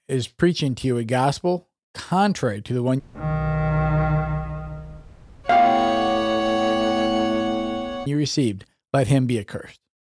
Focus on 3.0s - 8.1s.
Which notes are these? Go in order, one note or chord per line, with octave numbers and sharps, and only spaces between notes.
B1 D#3
A2 B3 G4 C#5 F5 F#5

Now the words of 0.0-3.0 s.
is preaching to you a gospel contrary to the one